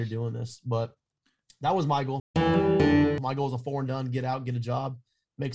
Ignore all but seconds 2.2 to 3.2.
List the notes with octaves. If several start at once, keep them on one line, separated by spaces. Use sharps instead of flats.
E3
G3
D3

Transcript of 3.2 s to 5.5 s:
My goal is a four and done get out get a job make